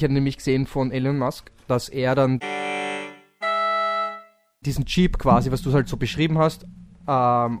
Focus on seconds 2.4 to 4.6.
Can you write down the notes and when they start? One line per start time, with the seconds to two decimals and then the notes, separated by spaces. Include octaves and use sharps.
2.42 D3 F#3 G3
3.42 G#3 E5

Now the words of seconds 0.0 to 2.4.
ja nämlich gesehen von Elon Musk, dass er dann